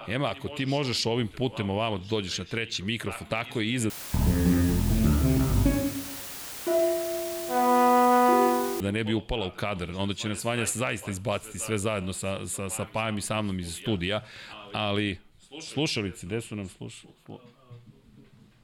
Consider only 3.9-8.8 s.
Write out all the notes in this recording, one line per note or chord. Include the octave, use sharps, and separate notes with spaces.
D1
F2
F2
E1
A2
D2
C3
C2
G1
C#4
F4 E5
B3
F4 G4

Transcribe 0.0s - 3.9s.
Ema, ako ti možeš ovim putem ovamo da dođeš na treći mikrofon, tako i iza